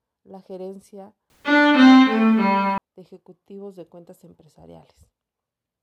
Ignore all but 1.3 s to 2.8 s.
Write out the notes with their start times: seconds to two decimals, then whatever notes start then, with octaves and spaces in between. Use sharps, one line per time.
1.45 D4
1.77 C4
2.09 A3
2.40 G3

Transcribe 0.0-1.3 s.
la gerencia